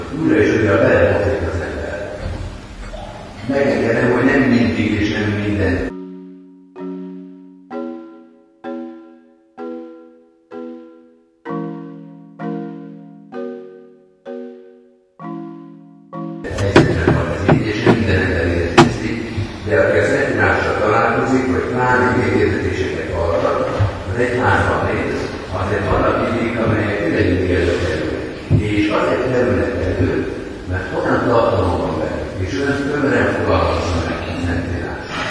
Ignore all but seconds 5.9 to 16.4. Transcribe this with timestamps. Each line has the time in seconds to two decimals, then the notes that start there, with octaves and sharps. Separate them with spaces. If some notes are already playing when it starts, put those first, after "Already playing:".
Already playing: F#3 C#4 F#4
6.76 F#3 C#4 F#4
7.71 B3 E4 G#4 C#5
8.64 B3 E4 G#4 C#5
9.58 B3 E4 G#4 B4
10.51 B3 E4 G#4 B4
11.45 E3 G#3 C#4 E4 A#4
12.39 E3 G#3 C#4 E4 A#4
13.32 B3 F#4 A#4 C#5
14.26 B3 F#4 A#4 C#5
15.20 E3 G#3 C#4 E4
16.13 E3 G#3 C#4 E4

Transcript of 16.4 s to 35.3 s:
helyzetben van ez így, és nem minden ember érzi ezt így, de aki az egymással találkozik, vagy pláne hirdetéseket hallgat, az egyházban néz, azért vannak igék, amelyek mindegyik előkerülnek. És azért kerülnek elő, mert olyan tartalom van benne, és olyan tömören fogalmazza meg a Szentírás.